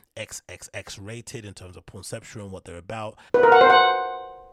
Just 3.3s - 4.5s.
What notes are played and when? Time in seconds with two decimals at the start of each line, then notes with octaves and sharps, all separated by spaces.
3.34 B4
3.43 A#4
3.52 F#5
3.61 C5
3.70 F#5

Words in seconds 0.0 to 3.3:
XXX rated in terms of pornceptual and what they're about.